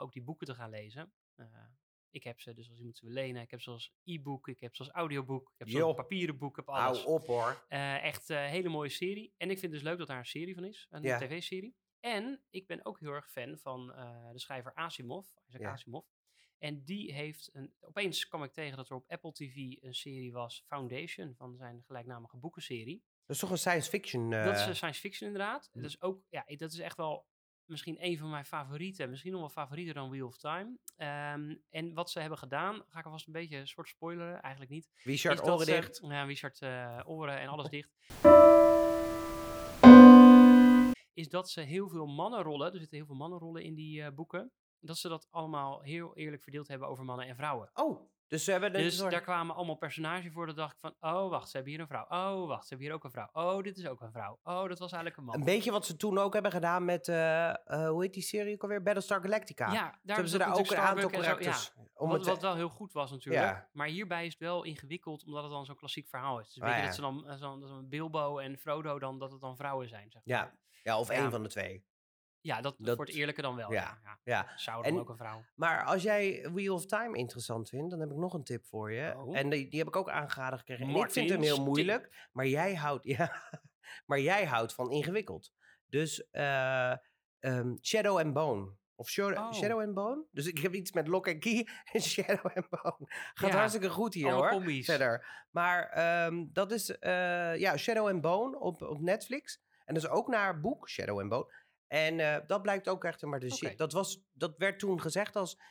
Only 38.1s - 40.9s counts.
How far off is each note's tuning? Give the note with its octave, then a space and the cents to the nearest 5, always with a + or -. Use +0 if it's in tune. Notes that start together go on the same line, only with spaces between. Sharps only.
E4 +0 D5 +0
B3 +0 D4 +0 C5 +0